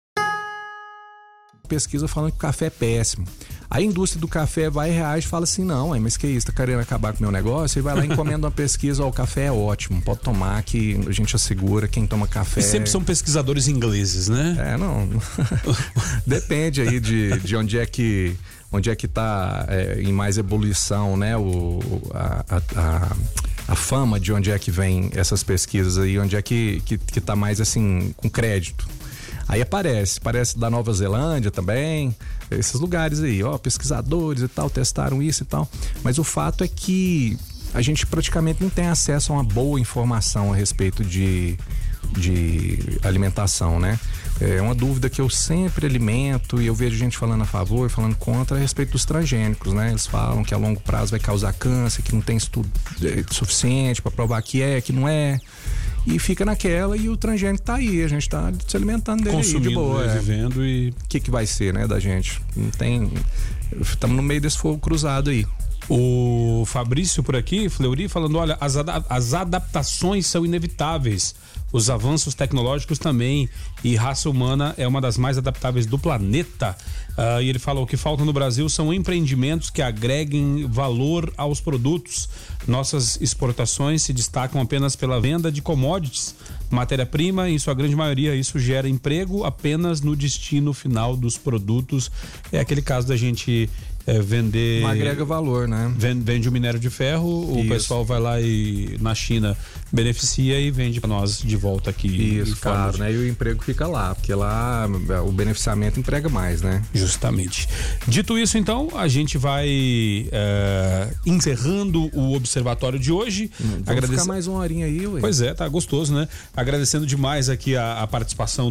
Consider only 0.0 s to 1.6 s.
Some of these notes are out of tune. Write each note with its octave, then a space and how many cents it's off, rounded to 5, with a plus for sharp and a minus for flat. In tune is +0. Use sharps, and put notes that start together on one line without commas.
G#4 +10